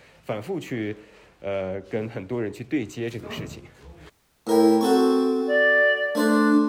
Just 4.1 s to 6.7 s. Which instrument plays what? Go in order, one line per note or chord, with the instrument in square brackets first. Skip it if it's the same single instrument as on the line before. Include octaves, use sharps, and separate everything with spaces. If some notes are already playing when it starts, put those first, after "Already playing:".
[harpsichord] A2 A#4 G5 [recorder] E4
[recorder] C4 [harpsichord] F#4 A4 C#6
[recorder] D5
[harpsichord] A3 C5 D5 [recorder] D4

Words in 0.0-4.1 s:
反复去。呃，跟很多人去对接这个事情，